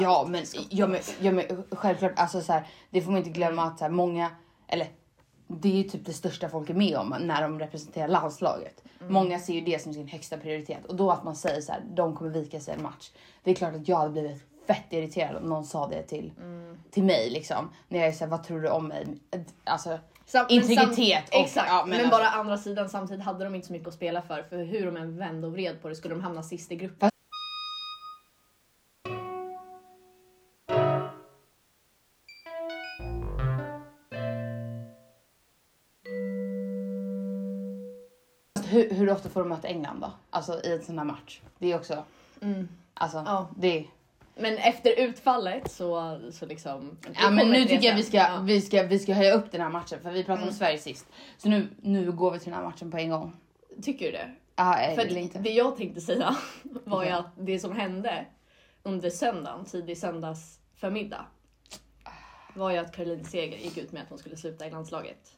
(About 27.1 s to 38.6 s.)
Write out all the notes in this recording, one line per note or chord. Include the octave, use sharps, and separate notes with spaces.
D#6
F#4
C#3 F#3 D#4 E5
D7
E4
F#5
D#7
A#1
G1
C3
D4
A#2 C5 D5 E5
G3 B4